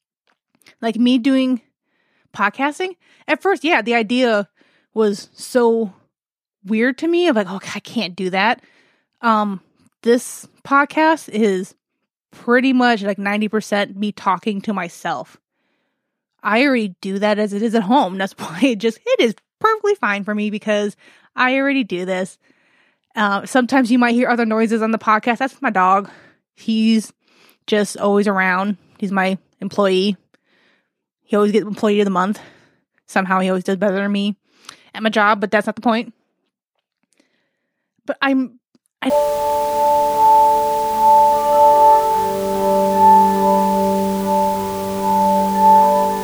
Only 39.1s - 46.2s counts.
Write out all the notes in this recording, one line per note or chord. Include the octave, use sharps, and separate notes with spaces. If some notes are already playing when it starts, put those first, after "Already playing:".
Already playing: D3 D5
A3 D4
D3
A3 D4
D3
A3 D4
D3 D5
A4
A3 D4 G4
A4
G2 G5
G3 D4 G5
G2 A5
G3 D4
G2
G3 D4
G2
G3 D4
D3 G5
A5
G3 B3 G5
G5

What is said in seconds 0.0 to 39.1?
Like me doing podcasting, at first, yeah, the idea was so weird to me of like, oh, I can't do that. Um, this podcast is pretty much like 90% me talking to myself. I already do that as it is at home. That's why it just, it is perfectly fine for me because I already do this. Uh, sometimes you might hear other noises on the podcast. That's my dog. He's just always around. He's my employee. He always gets employee of the month. Somehow he always does better than me at my job, but that's not the point. But I'm I